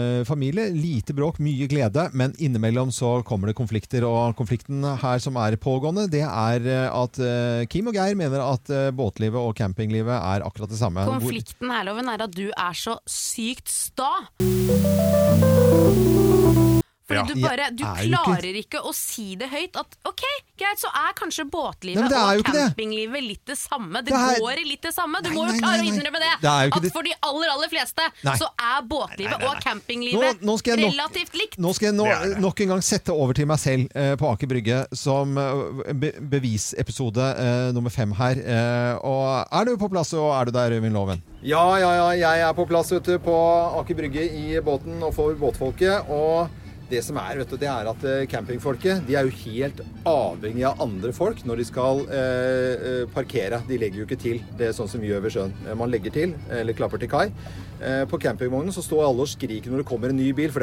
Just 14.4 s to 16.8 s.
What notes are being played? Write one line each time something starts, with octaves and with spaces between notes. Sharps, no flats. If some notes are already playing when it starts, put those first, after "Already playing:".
Already playing: C2 B2 G3 F#4
F#2 E3 G3 B4
D5
E5
D5
G2 E3 A3 D5
C5
B4
E4
B1 B2 A3 G4
F#4
E4
G4
F#4
C2 B2 G3 E4
E4